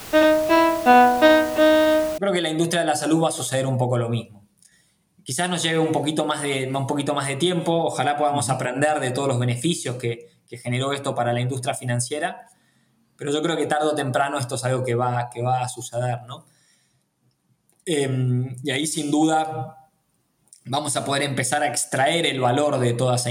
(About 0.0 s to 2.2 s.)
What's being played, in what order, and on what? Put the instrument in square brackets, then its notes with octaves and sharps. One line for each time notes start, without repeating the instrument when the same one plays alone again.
[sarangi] D#4
E4
B3
D#4
D#4